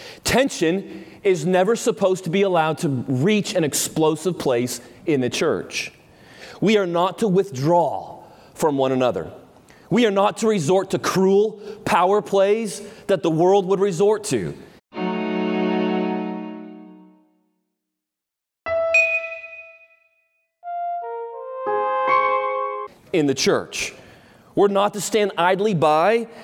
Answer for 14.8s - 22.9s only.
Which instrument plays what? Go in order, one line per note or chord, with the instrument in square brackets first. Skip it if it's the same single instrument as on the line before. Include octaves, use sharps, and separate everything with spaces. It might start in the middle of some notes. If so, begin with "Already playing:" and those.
[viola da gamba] F#3 A3 D#4
[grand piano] E5
[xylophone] D#7
[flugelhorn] F5
A#4
C5
[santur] G#4
C6 C#6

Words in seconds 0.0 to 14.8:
Tension is never supposed to be allowed to reach an explosive place in the church. We are not to withdraw from one another. We are not to resort to cruel power plays that the world would resort to